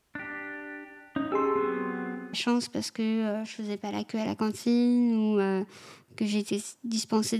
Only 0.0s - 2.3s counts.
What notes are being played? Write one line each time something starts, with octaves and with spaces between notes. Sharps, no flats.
D4 G4
C#4 D#4
C#4 G4 G#4 A5 C6 E6
F#3 B3 C4